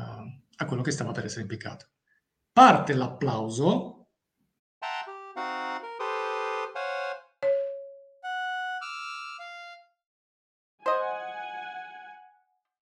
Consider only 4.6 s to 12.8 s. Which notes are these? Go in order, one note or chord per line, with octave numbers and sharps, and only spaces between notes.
E5 F#5 G5 A5 A#5 C6
G4
C4 D#4 F#4 F5 F#5
A#4
G4 A4 B4 C5 C6 D#6
C5 C#5 F5 F#5 G#5
C#5
F#5
D6 E6 F6
F5
C5 D#5 F#5 G#5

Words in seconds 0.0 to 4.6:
a quello che stava per essere impiccato. Parte l'applauso,